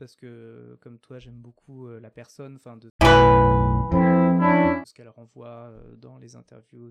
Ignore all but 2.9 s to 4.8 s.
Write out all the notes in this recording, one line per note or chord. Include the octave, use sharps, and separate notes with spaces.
B1 F#2 A2 E3 B4
F2 C4 E4
C#4 D4 E4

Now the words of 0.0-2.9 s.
parce que comme toi, j'aime beaucoup euh, la personne, enfin de